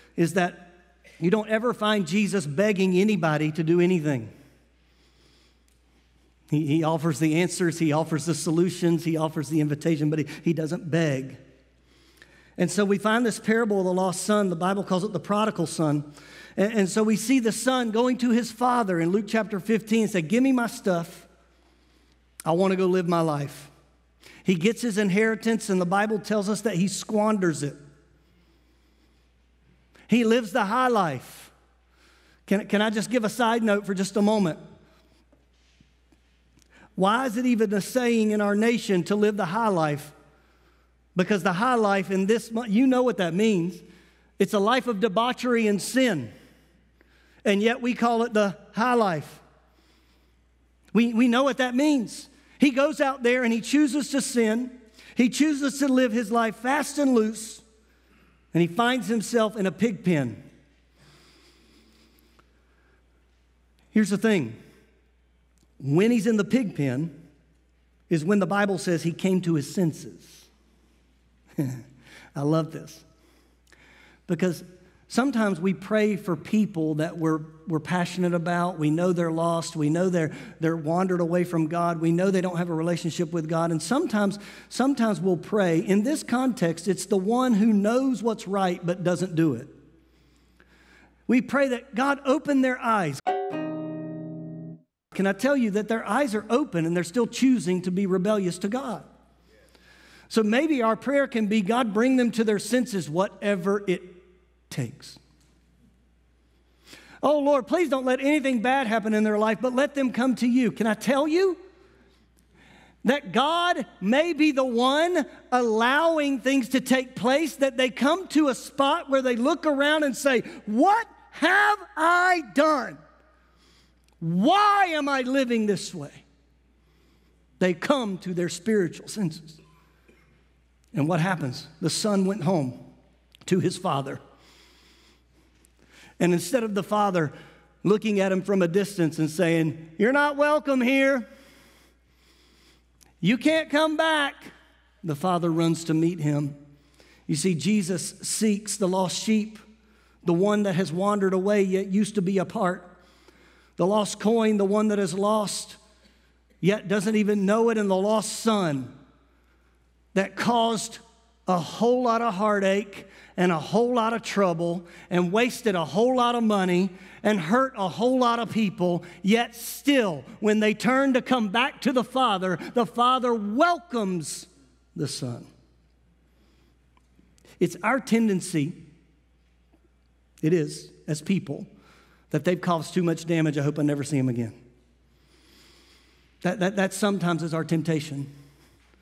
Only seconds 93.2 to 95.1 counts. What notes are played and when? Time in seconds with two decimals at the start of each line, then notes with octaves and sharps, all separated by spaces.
93.27 G4 C#5 F#5
93.50 E2 C3 D#4